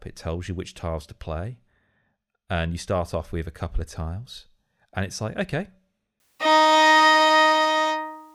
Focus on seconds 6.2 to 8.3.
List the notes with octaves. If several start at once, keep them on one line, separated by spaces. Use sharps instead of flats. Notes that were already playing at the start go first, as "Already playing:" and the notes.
D#4 D#5